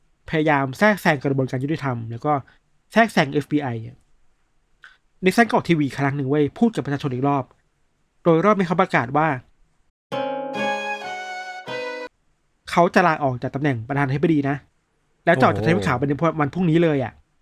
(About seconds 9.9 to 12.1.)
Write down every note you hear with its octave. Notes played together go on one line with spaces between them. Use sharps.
D#3 C4 C#4
G#3 D4 C#5 G#5
F#4 D#5 F#5
C4 D#4 B4